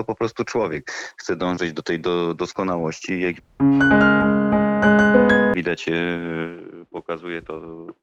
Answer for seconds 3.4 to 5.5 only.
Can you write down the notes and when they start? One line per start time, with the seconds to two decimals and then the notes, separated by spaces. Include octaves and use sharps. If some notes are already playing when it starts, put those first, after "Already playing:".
3.60 C#3
3.81 F#6
3.91 G#3
4.01 F6
4.21 G#3
4.52 G#3
4.82 G#3 F#6
4.99 F#6
5.14 B3
5.29 G#6